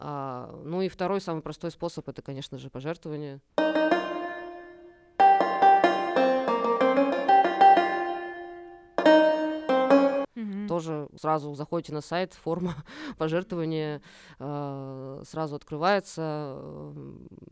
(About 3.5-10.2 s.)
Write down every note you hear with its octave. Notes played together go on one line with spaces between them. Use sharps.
D#4
D#4
F4
G4
F4
G4
F4
C4
A#3
A#3
C4
C#4
F4
G4
F4
G4
F4
F4
D#4
C4
C#4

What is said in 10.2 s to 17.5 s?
Mm-hmm. Тоже сразу заходите на сайт, форма пожертвования а, сразу открывается.